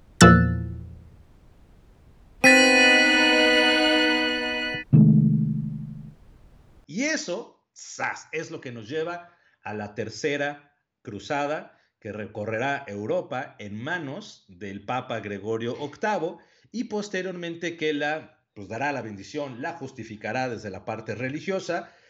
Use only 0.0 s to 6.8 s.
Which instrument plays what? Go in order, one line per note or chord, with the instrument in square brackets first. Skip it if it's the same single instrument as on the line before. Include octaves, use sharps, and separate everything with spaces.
[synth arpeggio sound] E2 A#2 F3 E6 F#6 A6
[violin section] B3 D#4 F#6 [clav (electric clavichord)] C4 [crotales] A6 B6 D#7
[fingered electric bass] C3 D#3 G#3 A3